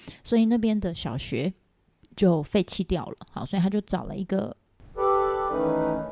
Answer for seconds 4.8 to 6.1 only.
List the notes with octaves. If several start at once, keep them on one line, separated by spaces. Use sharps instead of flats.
G4 A4 B4 D5
D#3 E3 A3 C#4 D#4 B4